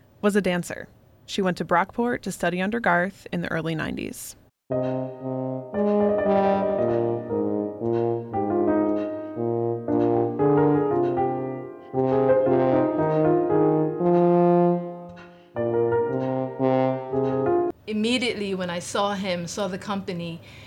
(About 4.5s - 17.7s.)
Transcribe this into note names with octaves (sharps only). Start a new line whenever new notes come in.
C3 D#5
C3
G#3 D5
D5
D#5
D5
G3 D#5
D5
D#5
D5
D#5
D5
A#2 D#5
D5
G#2 A#4
A#2
G#2 G4
F4
D#4
A#2
A#2 D4
G4
D3 G#4
A#4
G#4
C3 F4
G4
C3 G4
G#4
C5
C3 F4
D#4
D#3 D#4
F4
D#3 G#4
F3
A#2 D5
A#4
A#4
C3
C3
C3 G#4
G#4
F4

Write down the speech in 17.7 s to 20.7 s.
Immediately when I saw him, saw the company,